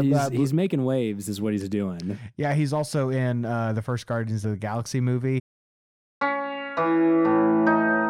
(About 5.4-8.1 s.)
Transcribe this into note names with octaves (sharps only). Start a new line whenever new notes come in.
C#4
E3
A2
D#4